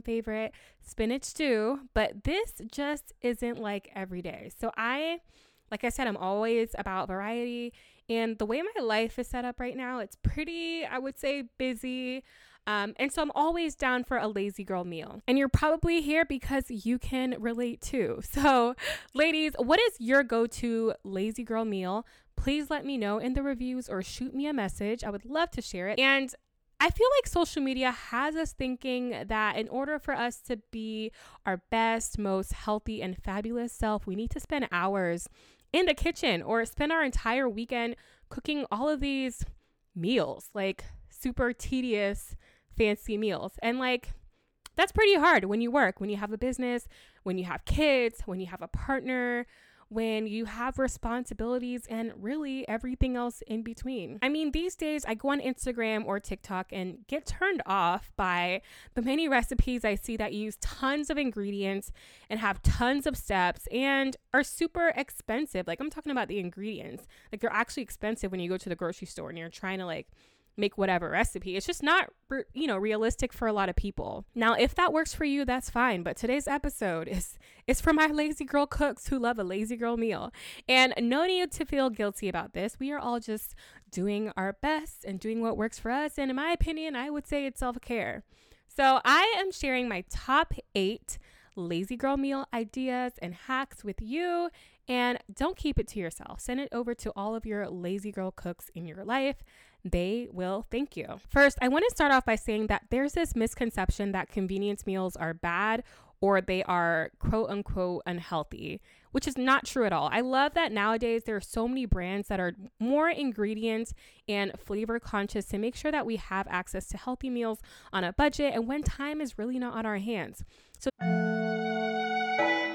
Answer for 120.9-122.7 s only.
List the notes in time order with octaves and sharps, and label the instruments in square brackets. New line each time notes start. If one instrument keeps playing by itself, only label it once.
[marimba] F3 [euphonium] A3 [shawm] F#5
[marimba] E4 G#5 [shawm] B4 [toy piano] D5 A5